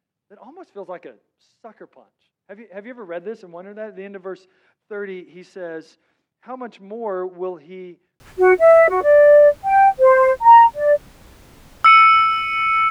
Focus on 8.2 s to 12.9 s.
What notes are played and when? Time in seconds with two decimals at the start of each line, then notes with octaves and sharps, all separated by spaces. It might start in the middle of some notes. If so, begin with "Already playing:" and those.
8.38 F#4
8.59 E5
8.89 F#4
9.02 D5
9.63 G5
9.99 C5
10.41 A#5
10.75 D5
11.84 E6 C#7 D#7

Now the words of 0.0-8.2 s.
that almost feels like a sucker punch. Have you, have you ever read this and wondered that? At the end of verse 30, he says, How much more will he,